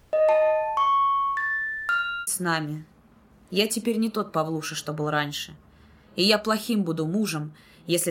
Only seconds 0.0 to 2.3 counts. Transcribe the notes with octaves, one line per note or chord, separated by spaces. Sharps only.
D#5
A5
C#6
A6
F6